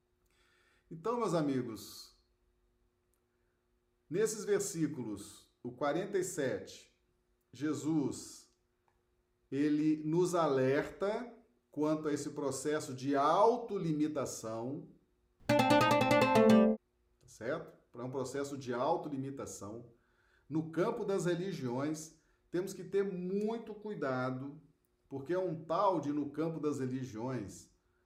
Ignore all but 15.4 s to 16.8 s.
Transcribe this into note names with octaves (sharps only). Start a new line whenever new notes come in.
D4
C4
D4
D#4
D4
C4
D4
C4
A3
G3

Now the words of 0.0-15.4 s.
Então, meus amigos, nesses versículos, o 47, Jesus ele nos alerta quanto a esse processo de autolimitação,